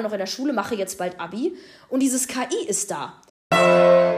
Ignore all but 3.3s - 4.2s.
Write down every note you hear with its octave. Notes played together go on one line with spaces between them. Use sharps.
F2 E5